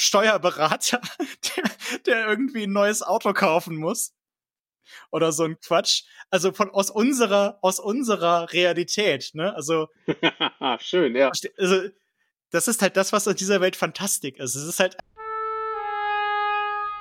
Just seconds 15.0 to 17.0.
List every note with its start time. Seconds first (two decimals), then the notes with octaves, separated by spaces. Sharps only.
15.19 A4
15.74 G#4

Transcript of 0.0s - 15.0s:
Steuerberater, der, der irgendwie ein neues Auto kaufen muss oder so ein Quatsch. Also von aus unserer aus unserer Realität, ne? Also schön, ja. Also das ist halt das, was in dieser Welt Fantastik ist. Es ist halt